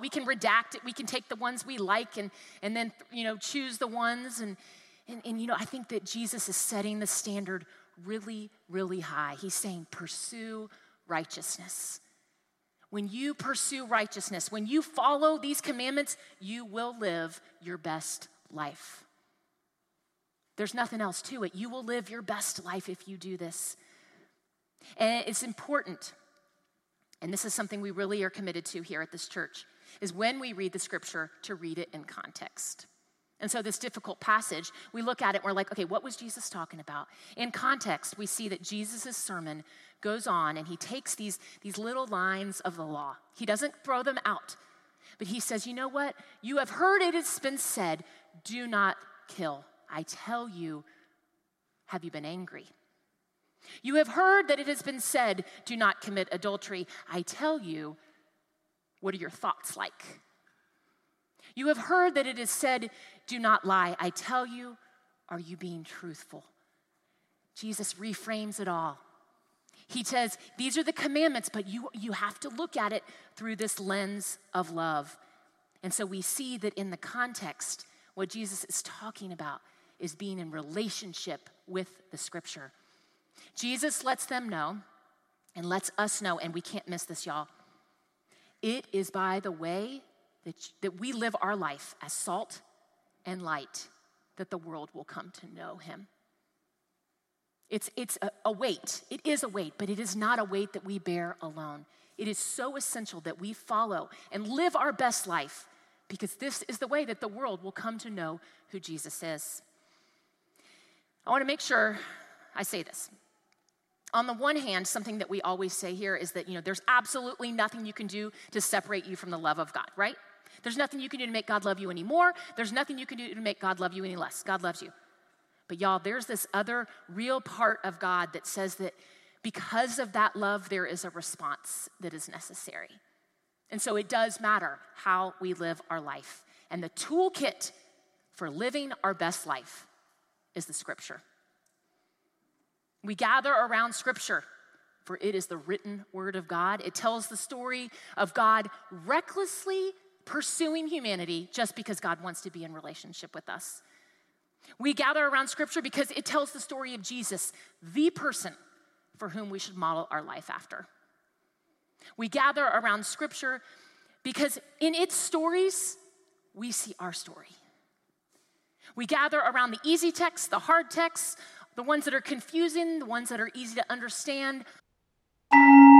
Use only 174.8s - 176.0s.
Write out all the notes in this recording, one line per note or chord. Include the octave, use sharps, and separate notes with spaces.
C#4 A#5 B6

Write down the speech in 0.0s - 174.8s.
We can redact it. We can take the ones we like and, and then, you know, choose the ones. And, and, and, you know, I think that Jesus is setting the standard really, really high. He's saying, pursue righteousness. When you pursue righteousness, when you follow these commandments, you will live your best life. There's nothing else to it. You will live your best life if you do this. And it's important, and this is something we really are committed to here at this church, is when we read the scripture to read it in context. And so, this difficult passage, we look at it, we're like, okay, what was Jesus talking about? In context, we see that Jesus' sermon goes on and he takes these, these little lines of the law. He doesn't throw them out, but he says, you know what? You have heard it has been said, do not kill. I tell you, have you been angry? You have heard that it has been said, do not commit adultery. I tell you, what are your thoughts like? You have heard that it is said, Do not lie. I tell you, are you being truthful? Jesus reframes it all. He says, These are the commandments, but you, you have to look at it through this lens of love. And so we see that in the context, what Jesus is talking about is being in relationship with the scripture. Jesus lets them know and lets us know, and we can't miss this, y'all. It is by the way that, that we live our life as salt and light that the world will come to know him. It's, it's a, a weight. It is a weight, but it is not a weight that we bear alone. It is so essential that we follow and live our best life because this is the way that the world will come to know who Jesus is. I want to make sure I say this. On the one hand, something that we always say here is that, you know, there's absolutely nothing you can do to separate you from the love of God, right? There's nothing you can do to make God love you anymore. There's nothing you can do to make God love you any less. God loves you. But y'all, there's this other real part of God that says that because of that love, there is a response that is necessary. And so it does matter how we live our life. And the toolkit for living our best life is the scripture. We gather around scripture, for it is the written word of God. It tells the story of God recklessly pursuing humanity just because God wants to be in relationship with us. We gather around scripture because it tells the story of Jesus, the person for whom we should model our life after. We gather around scripture because in its stories, we see our story. We gather around the easy texts, the hard texts, the ones that are confusing, the ones that are easy to understand,